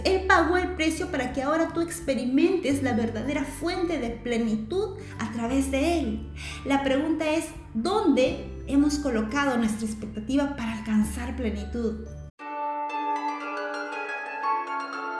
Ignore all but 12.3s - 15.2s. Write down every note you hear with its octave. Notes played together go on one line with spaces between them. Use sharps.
D4 F#4 A4
D4 G#4 A5
B5
D6
D4 G#4 F6
F#6
F6
A3 C#4 G#4 G#5
G#5
A5
A3 C#4 F4 C#6
F6
F6
A3 F4 A4 F6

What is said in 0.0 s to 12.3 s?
Él pagó el precio para que ahora tú experimentes la verdadera fuente de plenitud a través de Él. La pregunta es, ¿dónde hemos colocado nuestra expectativa para alcanzar plenitud?